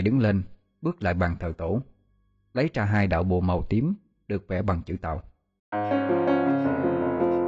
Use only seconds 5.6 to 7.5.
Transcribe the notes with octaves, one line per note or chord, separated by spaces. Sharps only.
G#2
C#4
F3
C#4
C#3
F1
F3
F1
F3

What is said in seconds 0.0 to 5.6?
đứng lên Bước lại bàn thờ tổ, Lấy ra hai đạo bộ màu tím Được vẽ bằng chữ tạo,